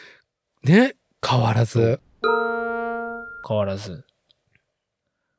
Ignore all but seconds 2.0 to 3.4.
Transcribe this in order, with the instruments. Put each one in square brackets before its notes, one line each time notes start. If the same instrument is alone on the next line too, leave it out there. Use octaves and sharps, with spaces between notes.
[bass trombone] A#3 [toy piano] A4 A#4 A#5 [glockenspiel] F6